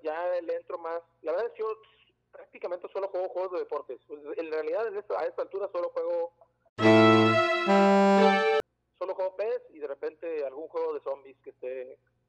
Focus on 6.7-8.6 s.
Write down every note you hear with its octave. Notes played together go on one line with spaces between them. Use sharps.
A2 F4 E5
G3
A4 D5 G5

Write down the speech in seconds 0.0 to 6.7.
Ya le entro más, la verdad es que yo prácticamente solo juego juegos de deportes. Pues, en realidad en esta- a esta altura solo juego